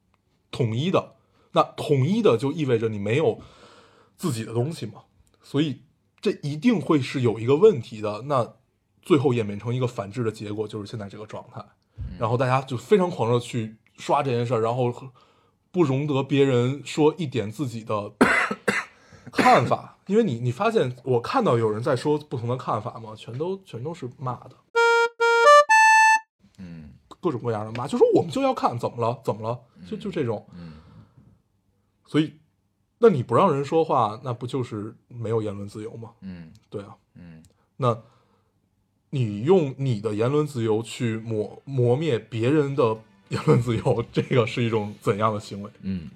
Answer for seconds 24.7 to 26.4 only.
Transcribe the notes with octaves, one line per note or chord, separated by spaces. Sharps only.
A#4
A#4
D5
A5